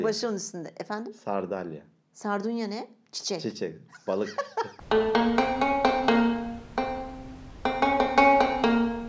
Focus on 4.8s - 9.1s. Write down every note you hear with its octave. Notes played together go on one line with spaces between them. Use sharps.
A3
A#3
C4
C#4
C4
A#3
C4
C4
C#4
C4
C#4
C4
A#3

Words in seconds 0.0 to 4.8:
Başımın üstünde. Efendim? Sardalya. Sardunya ne? Çiçek. Çiçek. Balık.